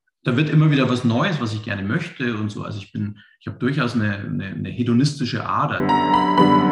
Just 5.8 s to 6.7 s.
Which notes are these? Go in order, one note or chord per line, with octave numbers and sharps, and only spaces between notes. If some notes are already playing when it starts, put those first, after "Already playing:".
Already playing: F#2 D3 G3 B3
A#5
B5
F#2 D3 G3 B3 B5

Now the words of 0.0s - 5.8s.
da wird immer wieder was Neues, was ich gerne möchte und so. Also ich bin, ich habe durchaus eine, eine, eine hedonistische Ader.